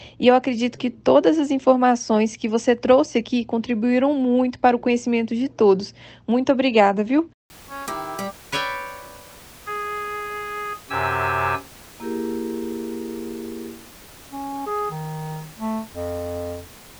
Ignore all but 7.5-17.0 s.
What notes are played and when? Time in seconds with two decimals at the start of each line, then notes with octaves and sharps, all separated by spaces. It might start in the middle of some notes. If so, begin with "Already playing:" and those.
7.70 C#4
7.88 D#3 E4 G4
8.19 G3
8.52 B4 C#5 D5 E5 G5
9.66 G#4
10.90 F#2 C3 G4 G#5 E6
12.00 A#3 E4 G4 G#4 A#4
14.31 C#4
14.66 G#4
14.91 D#3
15.58 A3
15.94 F2